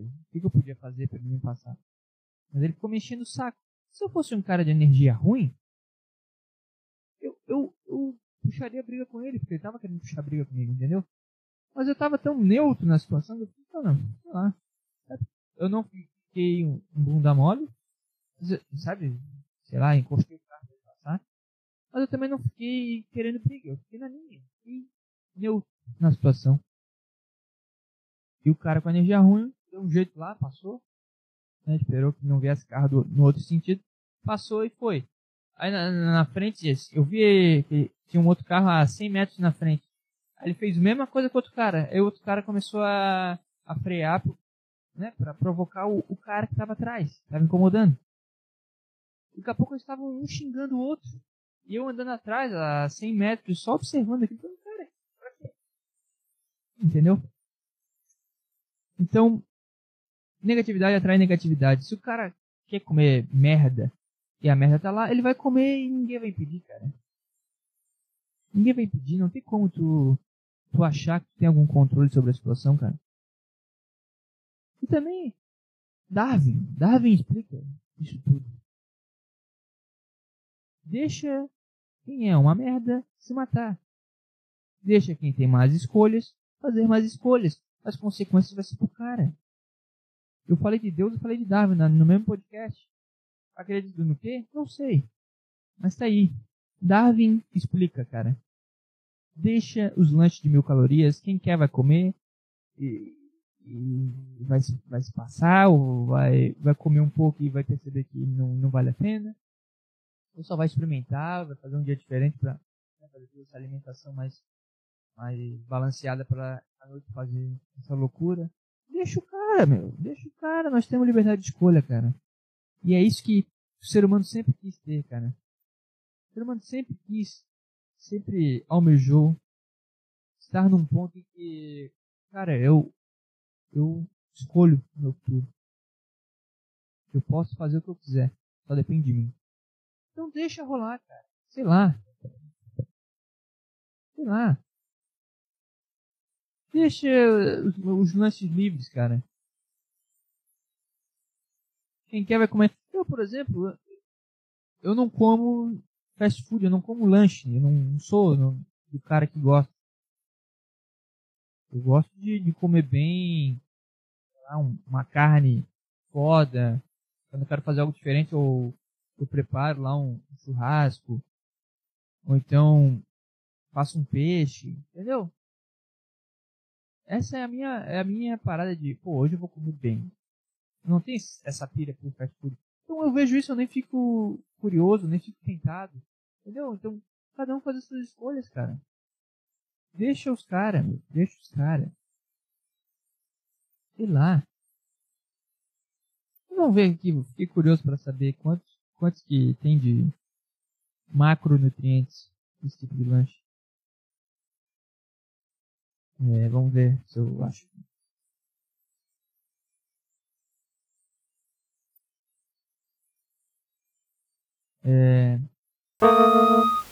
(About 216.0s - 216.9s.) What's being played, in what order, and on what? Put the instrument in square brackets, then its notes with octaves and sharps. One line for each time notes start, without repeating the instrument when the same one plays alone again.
[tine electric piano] A3 A#3 [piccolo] D#6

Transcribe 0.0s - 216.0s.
O que, eu podia fazer para ele me passar? Mas ele ficou mexendo o saco. Se eu fosse um cara de energia ruim, eu, eu, eu puxaria briga com ele, porque ele tava querendo puxar briga comigo, entendeu? Mas eu tava tão neutro na situação que eu falei, não, sei lá. Eu não fiquei um, um bunda mole, sabe? Sei lá, encostei o carro pra passar. Mas eu também não fiquei querendo briga, eu fiquei na minha. Fiquei neutro na situação. E o cara com energia ruim deu um jeito lá, passou. Né, esperou que não viesse carro do, no outro sentido. Passou e foi. Aí na, na frente, eu vi que tinha um outro carro a 100 metros na frente. Aí ele fez a mesma coisa com outro cara. Aí o outro cara começou a, a frear né, para provocar o, o, cara que estava atrás, estava incomodando. Daqui a pouco eles estavam um xingando o outro. E eu andando atrás, a 100 metros, só observando aquilo. Cara, pra quê? Entendeu? Então, negatividade atrai negatividade. Se o cara quer comer merda e a merda tá lá, ele vai comer e ninguém vai impedir, cara. Ninguém vai impedir, não tem como tu, tu achar que tem algum controle sobre a situação, cara. E também, Darwin, Darwin explica isso tudo. Deixa quem é uma merda se matar. Deixa quem tem mais escolhas fazer mais escolhas as consequências vai ser pro cara. Eu falei de Deus, eu falei de Darwin no mesmo podcast. Acredito no quê? Não sei. Mas tá aí. Darwin explica, cara. Deixa os lanches de mil calorias, quem quer vai comer e, e vai, vai se passar ou vai, vai comer um pouco e vai perceber que não, não vale a pena. Ou só vai experimentar, vai fazer um dia diferente para né, fazer essa alimentação mais, mais balanceada para à noite fazer essa loucura. Deixa o cara, meu. Deixa o cara. Nós temos liberdade de escolha, cara. E é isso que o ser humano sempre quis ter, cara. O ser humano sempre quis, sempre almejou estar num ponto em que, cara, eu, eu escolho meu futuro. Eu posso fazer o que eu quiser. Só depende de mim. Então deixa rolar, cara. Sei lá. Sei lá. Deixa os, os lances livres, cara. Quem quer vai comer. Eu, por exemplo, eu não como fast food, eu não como lanche. Eu não sou não, do cara que gosta. Eu gosto de, de comer bem, lá, uma carne foda. Quando eu quero fazer algo diferente, eu, eu preparo lá um churrasco. Ou então faço um peixe, entendeu? Essa é a minha, é a minha parada de, pô, hoje eu vou comer bem. Não tem essa pira por fast food. Então eu vejo isso, eu nem fico curioso, nem fico tentado. Entendeu? Então, cada um faz as suas escolhas, cara. Deixa os caras, deixa os caras. Sei lá. Vamos ver aqui, fiquei curioso para saber quantos, quantos que tem de macronutrientes esse tipo de lanche. É, vamos ver se eu acho. É,